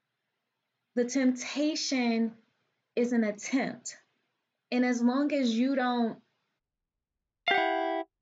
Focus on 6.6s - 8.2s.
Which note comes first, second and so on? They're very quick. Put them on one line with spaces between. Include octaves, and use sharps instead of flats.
F5 G4 F#5 E4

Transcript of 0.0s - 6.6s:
The temptation is an attempt. And as long as you don't